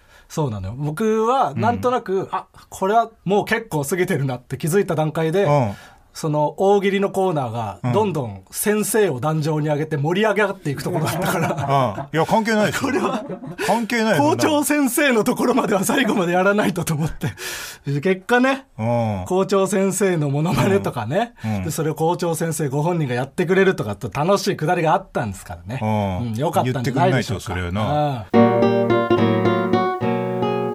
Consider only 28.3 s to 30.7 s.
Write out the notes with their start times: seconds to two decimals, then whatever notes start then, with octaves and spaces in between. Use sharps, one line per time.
28.34 A#2 G3 A#3 F#4
28.62 G4
28.90 F4
29.10 F4
29.17 A2 F#3 A#3 E4
29.45 F4
29.73 F#4
30.01 B2 F#3 A#3
30.42 G#4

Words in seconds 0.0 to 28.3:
うんうんうんそうなのよ僕はなんとなく、あこれはもう結構過ぎてるなって気づいた段階で、うん。その大喜利のコーナーがどんどん先生を壇上に上げて盛り上がっていくところだったから。あいや、関係ないでしょ。これは。関係ないよ校長先生のところまでは最後までやらないとと思って。結果ね。校長先生のモノマネとかね、うん。でそれを校長先生ご本人がやってくれるとかって楽しいくだりがあったんですからね、うん。うんよかったんじゃないでしょうか言ってくれないと、それはな。